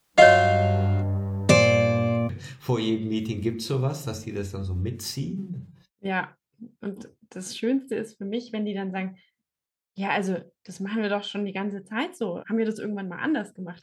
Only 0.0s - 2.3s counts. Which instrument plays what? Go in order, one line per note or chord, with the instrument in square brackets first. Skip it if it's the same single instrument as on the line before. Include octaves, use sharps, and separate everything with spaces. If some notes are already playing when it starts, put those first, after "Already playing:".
[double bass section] G2 [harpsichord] F#3 F4 F5 [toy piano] C#5 D#5
[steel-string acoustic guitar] A#2 D5 [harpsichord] C5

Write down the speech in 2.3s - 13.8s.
vor jedem Meeting. Gibt es sowas, dass die das dann so mitziehen? Ja, und das Schönste ist für mich, wenn die dann sagen, ja, also das machen wir doch schon die ganze Zeit so. Haben wir das irgendwann mal anders gemacht?